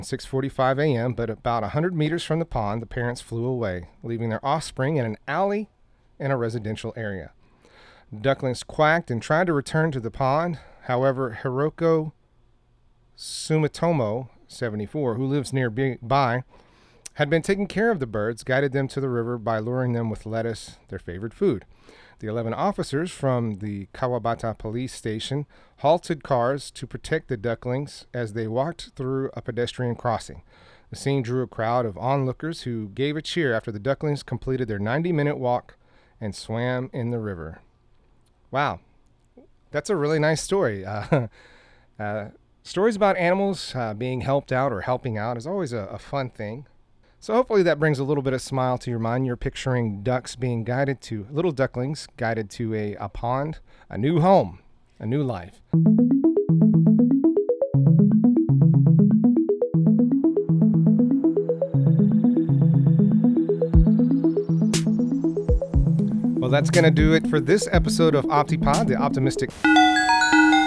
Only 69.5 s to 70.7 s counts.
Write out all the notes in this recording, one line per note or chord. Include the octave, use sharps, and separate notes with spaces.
D#4
F#5
G#6
A#5
F#6
D#4
G5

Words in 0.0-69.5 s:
6:45 a.m., but about 100 meters from the pond, the parents flew away, leaving their offspring in an alley in a residential area. Ducklings quacked and tried to return to the pond. However, Hiroko Sumitomo, 74, who lives nearby, had been taking care of the birds, guided them to the river by luring them with lettuce, their favorite food. The 11 officers from the Kawabata police station halted cars to protect the ducklings as they walked through a pedestrian crossing. The scene drew a crowd of onlookers who gave a cheer after the ducklings completed their 90 minute walk and swam in the river. Wow, that's a really nice story. Uh, uh, stories about animals uh, being helped out or helping out is always a, a, fun thing. So hopefully that brings a little bit of smile to your mind. You're picturing ducks being guided to little ducklings guided to a, a pond, a new home, a new life. Well, that's going to do it for this episode of Optipod, the Optimistic